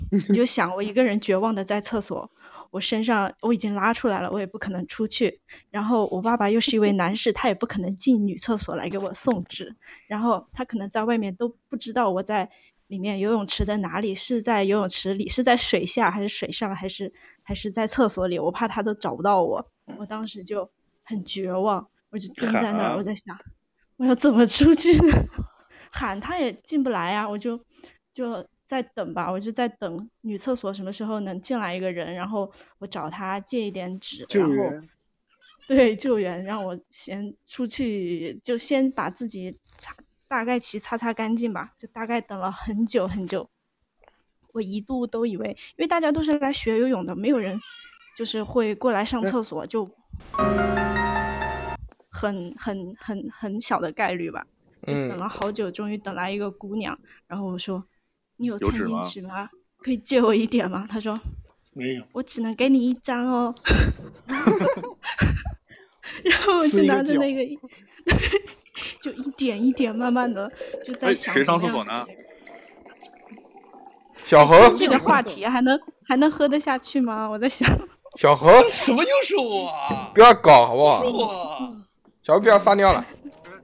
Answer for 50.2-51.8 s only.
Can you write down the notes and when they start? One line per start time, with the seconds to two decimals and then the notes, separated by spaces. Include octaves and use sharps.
50.34 C#6
50.38 C#2 C3 F#3 D#5 D#6
50.58 F5 F6
50.77 A5 A6
50.96 A#5 A#6
51.15 A5 A6
51.41 A5 A6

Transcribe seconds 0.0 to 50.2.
你就想，我一个人绝望的在厕所，我身上我已经拉出来了，我也不可能出去。然后我爸爸又是一位男士，他也不可能进女厕所来给我送纸。然后他可能在外面都不知道我在里面游泳池的哪里，是在游泳池里，是在水下还是水上，还是还是在厕所里？我怕他都找不到我。我当时就很绝望，我就蹲在那儿，我在想我要怎么出去呢？喊他也进不来啊，我就就在等吧，我就在等女厕所什么时候能进来一个人，然后我找他借一点纸，然后，对救援，让我先出去，就先把自己擦大概其擦擦干净吧，就大概等了很久很久。我一度都以为，因为大家都是来学游泳的，没有人就是会过来上厕所，就